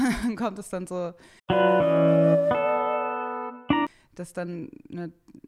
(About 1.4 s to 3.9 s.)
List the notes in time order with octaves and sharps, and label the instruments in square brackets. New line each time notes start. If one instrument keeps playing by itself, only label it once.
[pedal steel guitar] F#3 F4 B4 [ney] D5
[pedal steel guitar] E3 C#4 D#5
B3 A4
[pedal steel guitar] D4 D5 A#5 [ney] E4